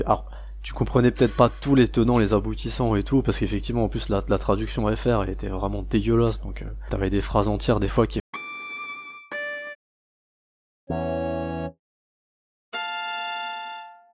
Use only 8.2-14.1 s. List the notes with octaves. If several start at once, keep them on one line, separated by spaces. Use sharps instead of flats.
D6
D5
E2 E3 C#4 C#5
F5 A5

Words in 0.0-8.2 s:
Alors, tu comprenais peut-être pas tous les tenants, les aboutissants et tout, parce qu'effectivement, en plus, la, traduction FR était vraiment dégueulasse, donc euh, t'avais des phrases entières des fois qui